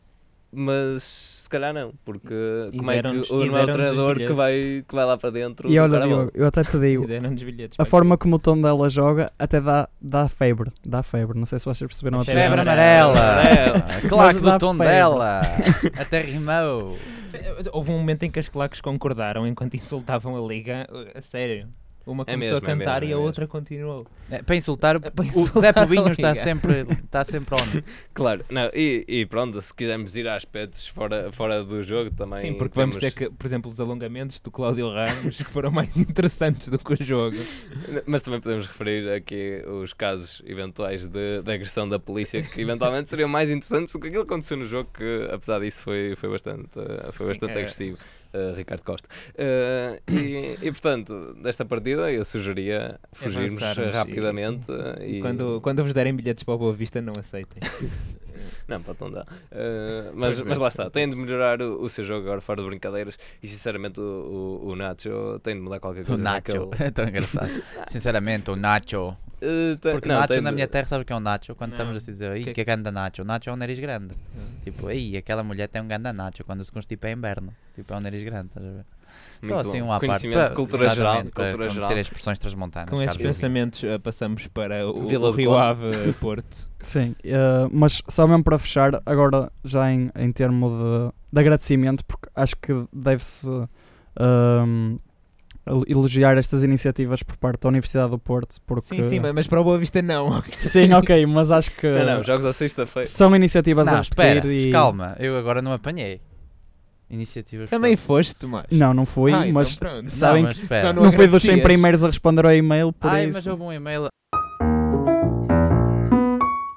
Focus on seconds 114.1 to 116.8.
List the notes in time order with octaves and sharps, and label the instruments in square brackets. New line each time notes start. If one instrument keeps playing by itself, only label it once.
[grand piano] D#6
D#2
C#3
E4
A#1
E2
A#1
B3
C#6